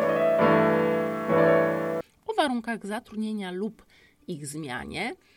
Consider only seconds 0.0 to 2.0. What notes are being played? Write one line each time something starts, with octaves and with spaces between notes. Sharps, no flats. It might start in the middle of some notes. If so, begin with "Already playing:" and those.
Already playing: G2 E3 A3 C#5 D5
D#5
E5
G2 E3 A3 D5
G2 E3 A3 C#5
D5
C#5